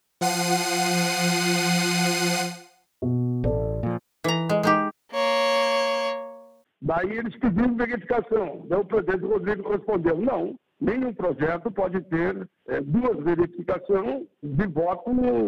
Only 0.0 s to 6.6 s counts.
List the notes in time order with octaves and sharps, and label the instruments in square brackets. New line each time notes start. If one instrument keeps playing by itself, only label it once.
[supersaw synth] F3 F#5 C7 D#7
[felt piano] B2
[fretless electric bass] A1 [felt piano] A4 D5
[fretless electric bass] A#2 F3
[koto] E3 A#5
G#3
G#3 D#4 G4
[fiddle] A#3 C#5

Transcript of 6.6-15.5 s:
Daí eles pediram verificação. Daí o presidente Rodrigo respondeu: não, nenhum projeto pode ter é, duas verificações de voto